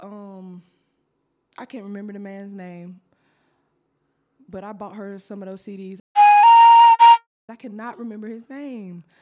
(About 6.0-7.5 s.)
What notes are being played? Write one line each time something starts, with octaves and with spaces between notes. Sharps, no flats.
G#5
A#5
A#5